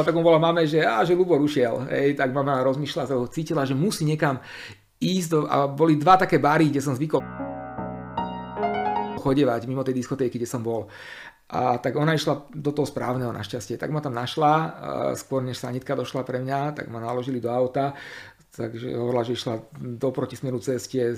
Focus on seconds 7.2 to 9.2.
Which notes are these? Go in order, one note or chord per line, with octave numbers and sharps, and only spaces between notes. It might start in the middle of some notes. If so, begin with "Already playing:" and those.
Already playing: B1
C#4
B1
B1 A#5
G#3
F5
F#5
G#5
G#3 A#5